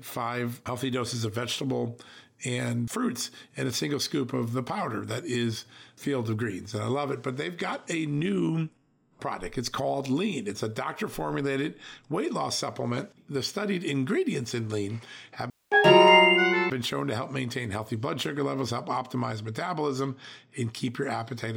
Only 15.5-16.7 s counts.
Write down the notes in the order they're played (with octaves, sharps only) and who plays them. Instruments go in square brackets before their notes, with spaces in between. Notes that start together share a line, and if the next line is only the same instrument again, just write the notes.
[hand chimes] G#4 G5 [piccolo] G#5
[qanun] F#3 G3 F4 [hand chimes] D#5 [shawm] A#5 [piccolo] F7
[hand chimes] C7
[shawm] F#5
A4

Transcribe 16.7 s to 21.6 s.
been shown to help maintain healthy blood sugar levels, help optimize metabolism, and keep your appetite